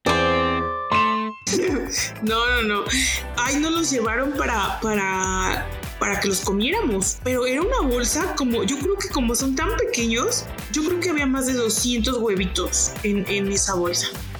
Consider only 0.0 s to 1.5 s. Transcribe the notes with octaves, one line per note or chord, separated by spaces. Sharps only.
E2 C4 C5 D5
A3 C6 E7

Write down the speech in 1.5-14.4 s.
no, no, no. Ay, no los llevaron para, para, para que los comiéramos. Pero era una bolsa como, yo creo que como son tan pequeños, yo creo que había más de 200 huevitos en, en esa bolsa.